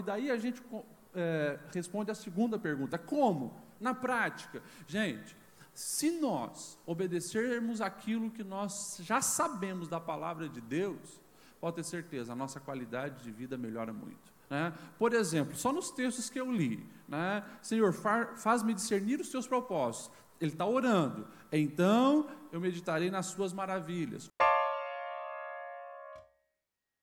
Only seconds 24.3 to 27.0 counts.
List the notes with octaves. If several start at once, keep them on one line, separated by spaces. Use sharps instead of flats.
C#5 D#5 F5 A5 C6 D6